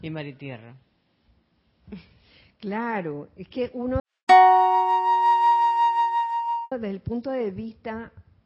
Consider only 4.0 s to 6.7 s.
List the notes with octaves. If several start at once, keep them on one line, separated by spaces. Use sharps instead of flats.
F#4 A#5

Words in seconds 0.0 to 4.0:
Y Maritierra. Claro, es que uno